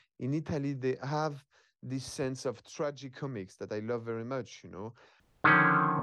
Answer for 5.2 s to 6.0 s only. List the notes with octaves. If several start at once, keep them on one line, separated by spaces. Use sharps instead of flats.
D3 D#3 F3 C#4